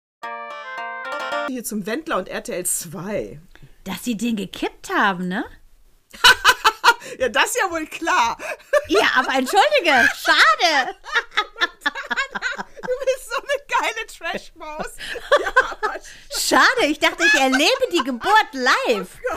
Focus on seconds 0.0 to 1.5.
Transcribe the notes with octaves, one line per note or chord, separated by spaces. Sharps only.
A#3 D5
A3
C5
A#3
C4 A#4
D4
A3 C4
A#3 D4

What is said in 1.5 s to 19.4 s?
du hier zum Wendler und RTL 2? Dass sie den gekippt haben, ne? Ja, das ist ja wohl klar. Ja, aber entschuldige, schade. Du bist so eine geile Trashmaus. Ja, Schade, ich dachte, ich erlebe die Geburt live.